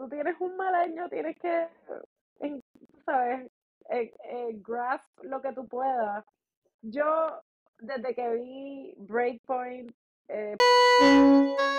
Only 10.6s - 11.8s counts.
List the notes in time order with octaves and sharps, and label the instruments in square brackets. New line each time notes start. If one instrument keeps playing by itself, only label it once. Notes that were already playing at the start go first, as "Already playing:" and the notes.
Already playing: [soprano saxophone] B4
[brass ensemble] C#4
[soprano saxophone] C#5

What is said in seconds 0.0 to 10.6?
tú tienes un mal año tienes que, ¿sabes? Eh, eh, grasp lo que tú puedas. Yo desde que vi Breakpoint, eh,